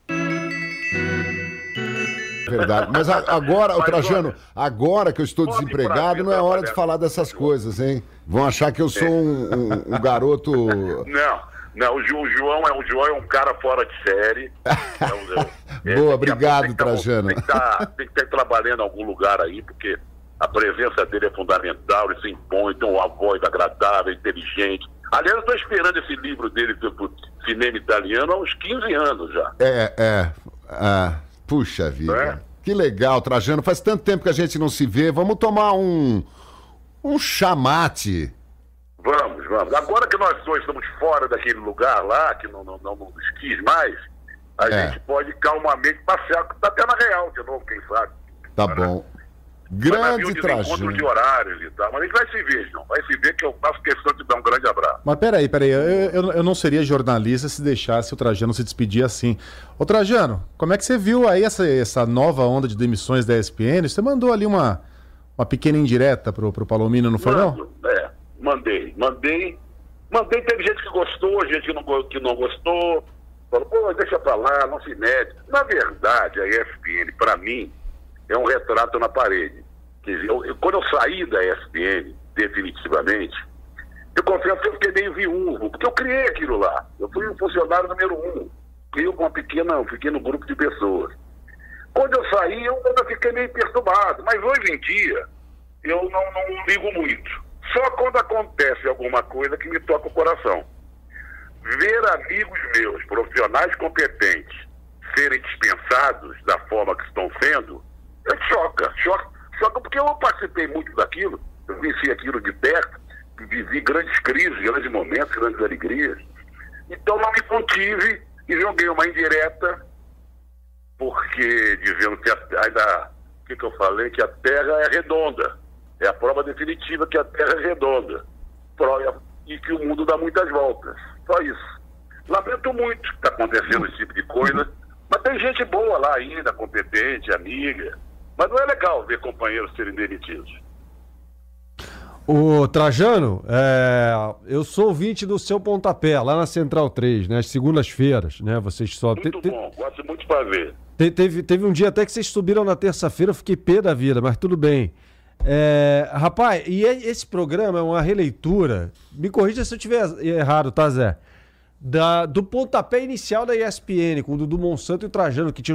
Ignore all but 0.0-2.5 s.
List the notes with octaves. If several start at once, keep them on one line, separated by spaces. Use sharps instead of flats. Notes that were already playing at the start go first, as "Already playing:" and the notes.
E3 C#4 E4 E7
C#7
B6
B6
C#7
E7
F#2 E3 B3 F#4
B2 A3 F#4 F#7
F#7
E7
C#7
A6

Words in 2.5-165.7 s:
verdade. Mas a- agora, Mas Trajano, olha, agora que eu estou desempregado, não é hora de falar dessas coisas, hein? Vão achar que eu sou um, um- um garoto. Não, não, o, João é, o João é um cara fora de série. É um- é- Boa, é- obrigado, tem tá- Trajano. Tem que estar tem que tá trabalhando em algum lugar aí, porque a presença dele é fundamental, ele se impõe, tem uma voz agradável, inteligente. Aliás, eu estou esperando esse livro dele sobre cinema italiano há uns 15 anos já. É, é. ah, puxa vida. É? Que legal, Trajano. Faz tanto tempo que a gente não se vê. Vamos tomar um. Um chamate. Vamos, vamos. Agora que nós dois estamos fora daquele lugar lá, que não, não, não nos quis mais, a É. gente pode calmamente passear, até na real de novo, quem sabe. Tá bom. Um Grande Trajano. de horários e tal. Mas a gente vai se ver, João. Vai se ver que eu faço questão de dar um grande abraço. Mas peraí, peraí, eu, eu, eu não seria jornalista se deixasse o Trajano se despedir assim. Ô Trajano, como é que você viu aí essa, essa nova onda de demissões da ESPN? Você mandou ali uma, uma pequena indireta pro, pro Palomino, não foi não? Mando, É, mandei, mandei. Mandei, teve gente que gostou, gente que não, que não gostou. Falou, pô, deixa pra lá, não se mete. Na verdade, a ESPN, pra mim, é um retrato na parede. Quer dizer, eu- eu- quando eu saí da ESPN, definitivamente, eu confesso que eu fiquei meio viúvo, porque eu criei aquilo lá. Eu fui um funcionário número um. Eu com uma pequena, um pequeno grupo de pessoas. Quando eu saí, eu ainda fiquei meio perturbado. Mas hoje em dia, eu não, não ligo muito. Só quando acontece alguma coisa que me toca o coração. Ver amigos meus, profissionais competentes, serem dispensados da forma que estão sendo, choca. Choca, choca porque eu participei muito daquilo, eu venci aquilo de perto, vivi grandes crises, grandes momentos, grandes alegrias. Então não me contive e joguei uma indireta, porque dizendo que a, ainda, o que, que eu falei? Que a Terra é redonda. É a prova definitiva que a Terra é redonda. Pro- E que o mundo dá muitas voltas. Só isso. Lamento muito que está acontecendo esse tipo de coisa. Mas tem gente boa lá ainda, competente, amiga. Mas não é legal ver companheiros serem demitidos. Ô, Trajano, é, eu sou ouvinte do seu pontapé, lá na Central 3, né? Às segundas-feiras, né? Vocês só. Muito bom, gosto muito para ver. Te- teve, teve um dia até que vocês subiram na terça-feira, eu fiquei pé da vida, mas tudo bem. É, rapaz, e é- esse programa é uma releitura, me corrija se eu estiver errado, tá, Zé? Da, do pontapé inicial da ESPN, com o Dudu Monsanto e o Trajano, que tinha